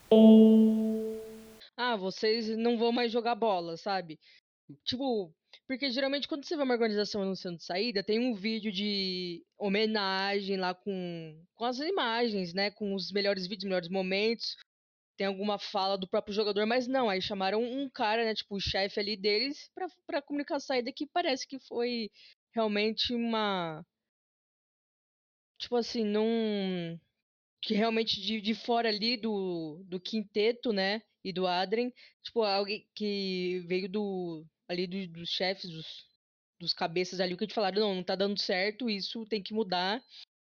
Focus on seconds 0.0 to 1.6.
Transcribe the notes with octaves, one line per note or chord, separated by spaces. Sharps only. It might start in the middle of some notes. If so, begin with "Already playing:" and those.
A3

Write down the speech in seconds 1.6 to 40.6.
ah, vocês não vão mais jogar bola, sabe? Tipo, porque geralmente quando você vê uma organização anunciando saída, tem um vídeo de homenagem lá com, com as imagens, né? Com os melhores vídeos, melhores momentos. Tem alguma fala do próprio jogador, mas não, aí chamaram um cara, né, tipo, o chefe ali deles, pra, pra comunicar a saída que parece que foi realmente uma. Tipo assim, não. Que realmente de, de fora ali do, do quinteto, né, e do Adrien, tipo, alguém que veio do. ali do- dos chefes, dos, dos cabeças ali, que eles falaram, não, não tá dando certo, isso tem que mudar.